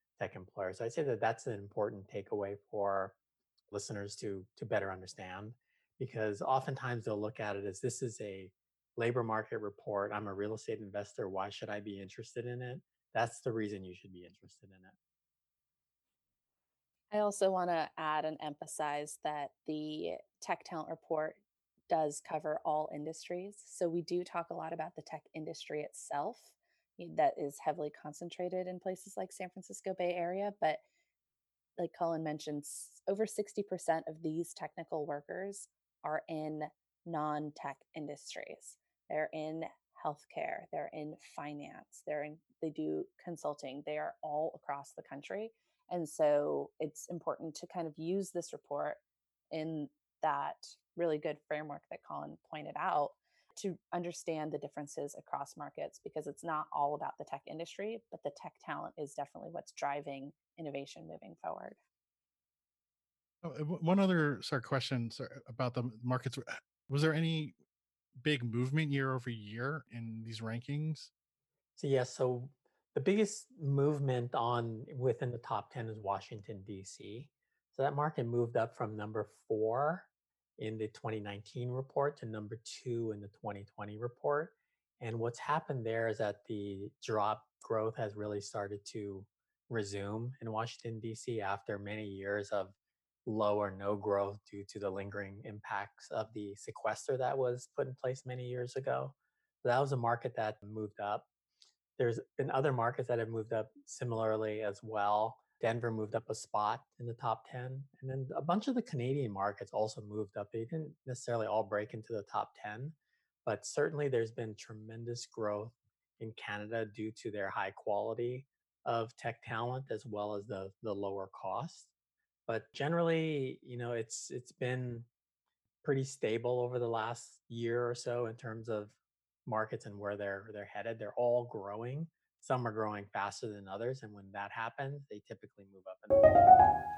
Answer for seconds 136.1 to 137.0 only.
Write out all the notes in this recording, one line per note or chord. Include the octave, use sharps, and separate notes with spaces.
C#5
D#5
F5
F#5
G#5